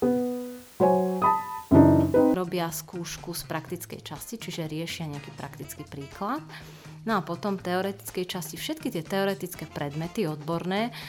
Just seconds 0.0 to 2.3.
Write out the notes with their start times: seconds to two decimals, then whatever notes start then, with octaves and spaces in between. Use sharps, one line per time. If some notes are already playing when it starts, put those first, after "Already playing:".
0.02 B3
0.80 F#3 C5 C#5 G#5
1.22 A5 B5 D#6
1.71 F#2 C#3 E3 D4 D#4
2.14 C4 D#4 B4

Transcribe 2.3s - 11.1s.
robia skúšku z praktickej časti, čiže riešia nejaký praktický príklad No a potom teoretickej časti, všetky tie teoretické predmety odborné